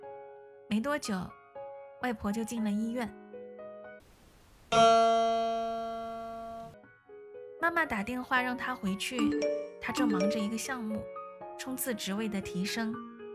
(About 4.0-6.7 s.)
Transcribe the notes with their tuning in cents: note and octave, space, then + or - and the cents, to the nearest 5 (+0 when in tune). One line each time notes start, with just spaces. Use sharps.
A#3 -40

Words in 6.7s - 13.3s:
妈妈打电话让她回去，她正忙着一个项目，冲刺职位的提升，